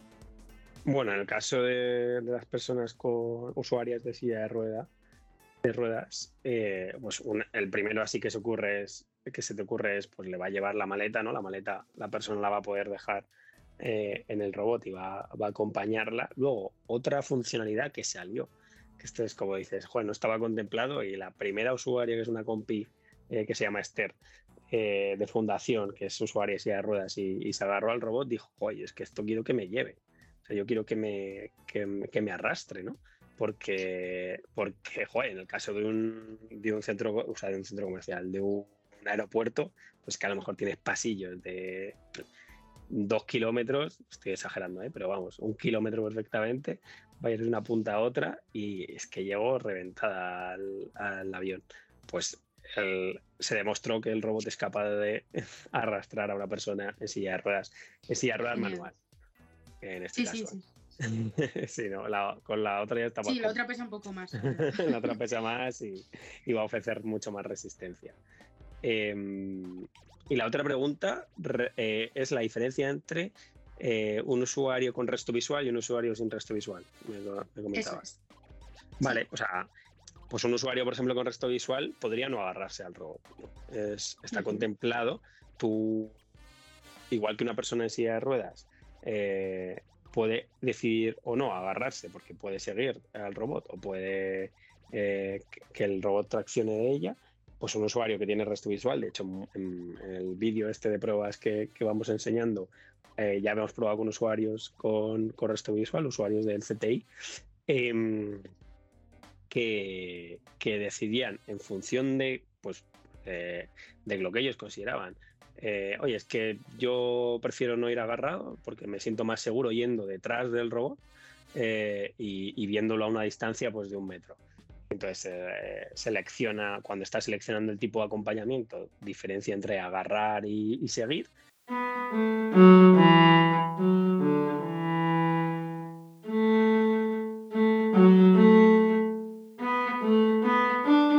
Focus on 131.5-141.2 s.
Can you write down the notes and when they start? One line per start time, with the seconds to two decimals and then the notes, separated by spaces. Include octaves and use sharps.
131.69 B3
132.12 A3
132.53 F#3
132.95 E3
133.78 F#3
134.19 D3
134.61 E3
136.27 A3
137.52 A3
137.93 F#3
138.34 A3
139.60 B3
140.01 A3
140.43 B3
140.84 D4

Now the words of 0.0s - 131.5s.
Bueno, en el caso de, las personas con usuarias de silla de rueda, de ruedas, eh, pues el primero así que se ocurre es que se te ocurre es pues le va a llevar la maleta, ¿no? La maleta la persona la va a poder dejar eh, en el robot y va, va, a acompañarla. Luego, otra funcionalidad que salió, que esto es como dices, bueno, no estaba contemplado y la primera usuaria que es una compi eh, que se llama Esther, eh, de fundación, que es usuaria de ruedas, y, se agarró al robot, dijo, oye, es que esto quiero que me lleve. O sea, yo quiero que me, que, me arrastre, ¿no? Porque, porque joder, en el caso de un, de un centro, o sea, de un centro comercial, de un, aeropuerto, pues que a lo mejor tienes pasillos de dos kilómetros, estoy exagerando, ¿eh? pero vamos, un kilómetro perfectamente, vayas de una punta a otra y es que llego reventada al, al avión. Pues se demostró que el robot es capaz de arrastrar a una persona en silla de ruedas, en silla de ruedas manual. En este caso. Sí, sí. sí no, con la otra ya está Sí, la otra pesa un poco más. la otra pesa más y, va a ofrecer mucho más resistencia. Em, y la otra pregunta eh, es la diferencia entre eh, un usuario con resto visual y un usuario sin resto visual. Me, comentabas. Vale, o sea, pues un usuario, por ejemplo, con resto visual podría no agarrarse al robot. está contemplado. Tú, igual que una persona en silla de ruedas, eh, puede decidir o no agarrarse porque puede seguir al robot o puede que el robot traccione de ella, pues un usuario que tiene resto visual, de hecho en, el vídeo este de pruebas que, vamos enseñando, eh, ya hemos probado con usuarios con, con, resto visual, usuarios del CTI, em, que, que, decidían en función de, pues, de lo que ellos consideraban eh, oye, es que yo prefiero no ir agarrado porque me siento más seguro yendo detrás del robot eh, y, viéndolo a una distancia pues, de un metro. Entonces eh, selecciona, cuando está seleccionando el tipo de acompañamiento, diferencia entre agarrar y, seguir,